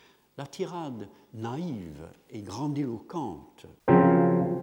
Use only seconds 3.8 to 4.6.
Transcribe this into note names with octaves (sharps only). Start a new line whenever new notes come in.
C#3 F3 F#3 C4 A#4 C5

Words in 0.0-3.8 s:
la tirade naïve et grandiloquente